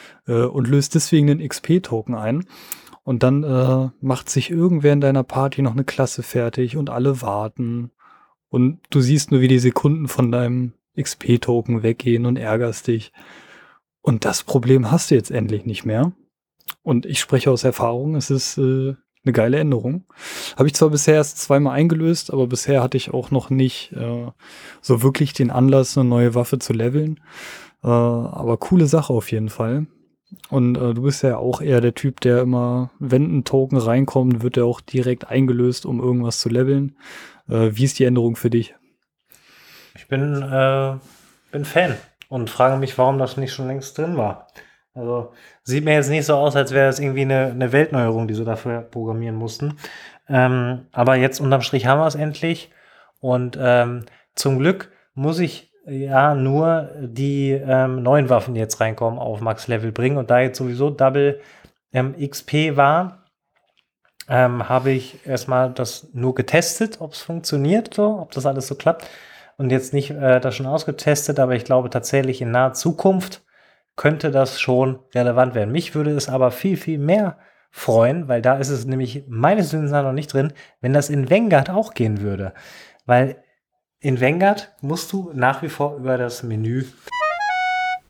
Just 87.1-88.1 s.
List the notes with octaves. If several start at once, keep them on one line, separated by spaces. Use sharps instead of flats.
B5
D#5
F5
G#5
F#5